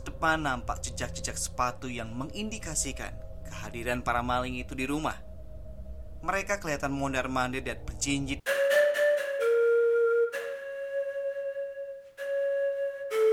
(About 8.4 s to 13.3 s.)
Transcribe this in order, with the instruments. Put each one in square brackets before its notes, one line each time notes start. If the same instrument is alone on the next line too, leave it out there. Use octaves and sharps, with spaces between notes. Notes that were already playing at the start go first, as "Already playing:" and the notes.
[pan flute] C#5
D5
D5
C#5
A#4
C#5
C#5
A4